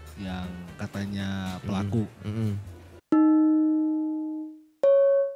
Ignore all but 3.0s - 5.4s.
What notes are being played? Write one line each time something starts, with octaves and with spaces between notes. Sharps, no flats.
D#4
C#5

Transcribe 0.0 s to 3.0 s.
yang katanya pelaku Mm-mm.